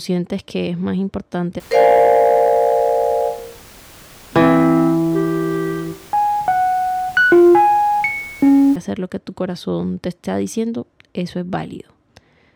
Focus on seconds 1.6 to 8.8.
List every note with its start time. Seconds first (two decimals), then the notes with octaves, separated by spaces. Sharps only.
1.71 A#4 C5 D5 F5 G#5
4.36 E3 C4
5.15 G4
6.13 G#5
6.48 F#5
7.17 F#6
7.32 F4
7.55 G#5
8.04 C#7
8.42 C#4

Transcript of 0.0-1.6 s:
sientes que es más importante